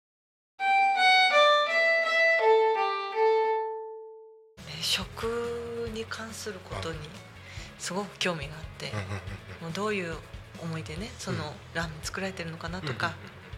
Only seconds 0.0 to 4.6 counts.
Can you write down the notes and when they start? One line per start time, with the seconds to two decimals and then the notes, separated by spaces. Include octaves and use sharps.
0.60 G5
0.97 F#5
1.32 D5
1.68 E5
2.05 E5
2.41 A4
2.77 G4
3.14 A4